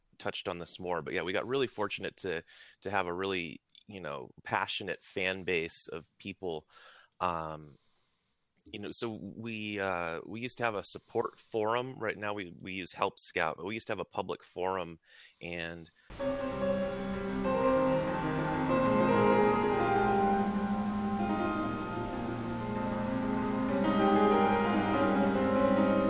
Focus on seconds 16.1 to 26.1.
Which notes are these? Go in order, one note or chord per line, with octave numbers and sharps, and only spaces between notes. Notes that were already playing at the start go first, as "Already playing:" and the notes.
C3 C#5
C3 C5
G3
C#5
G3
G3
G3
G3
C3
F2 C5
A#4
C3 C5
D#3
C3
F2
D#3
F2
F2
A#2 C5
G#3
A#2 C5
A#4
A#2 G#4
A#4
A#2 G#4
G#3
A#2 G#4
G4
G#3 F4
G4
G#2
G3
G#2
G3
G3
G#2
G#2
G3
G#3 F4
D#4
F3 F4
A#2
A#2
F3
A#2
A#2
A#2
F3
G#3
F2
F2
C3
G#3
G#3
C3
G3 C#4
G#2 D#4
G#2 G4
G#2 G#4
G3 A#4
G3 A#4
G#2 F4
D#4
G#2
G3 C#4
G#2
C#4
G#2
C4
G#2
G3 C#4
G3
D#4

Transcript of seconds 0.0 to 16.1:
touched on this more, but yeah, we got really fortunate to, to have a really, you know, passionate fan base of people, um, you know, so we uh, we used to have a support forum. Right now, we we use Help Scout, but we used to have a public forum, and